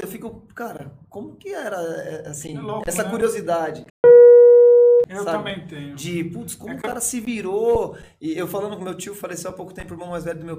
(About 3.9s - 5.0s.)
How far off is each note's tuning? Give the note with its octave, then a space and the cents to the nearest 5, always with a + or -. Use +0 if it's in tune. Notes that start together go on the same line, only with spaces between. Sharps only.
B4 -40